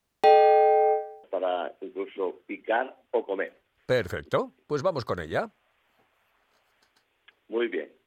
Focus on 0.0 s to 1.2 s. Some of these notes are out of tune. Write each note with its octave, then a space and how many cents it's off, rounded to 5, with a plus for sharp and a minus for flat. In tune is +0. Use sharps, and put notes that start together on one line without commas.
A4 -30 D#5 -20 G5 -5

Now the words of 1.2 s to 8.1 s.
para incluso picar o comer. Perfecto, pues vamos con ella. Muy bien.